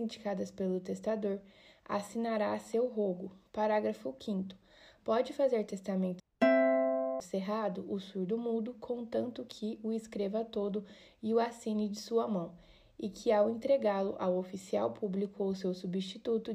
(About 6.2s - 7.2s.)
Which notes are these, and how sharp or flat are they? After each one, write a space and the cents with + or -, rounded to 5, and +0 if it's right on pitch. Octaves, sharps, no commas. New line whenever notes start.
C4 +0 E5 +10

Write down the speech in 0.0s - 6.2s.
indicadas pelo testador assinará a seu rogo. Parágrafo 5. Pode fazer testamento